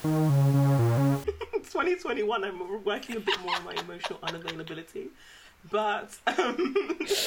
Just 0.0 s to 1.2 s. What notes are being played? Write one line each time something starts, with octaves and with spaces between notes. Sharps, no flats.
D#3
C#3
C#3
A#2
C#3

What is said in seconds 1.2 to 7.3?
2021, I'm working a bit more on my emotional unavailability. But um,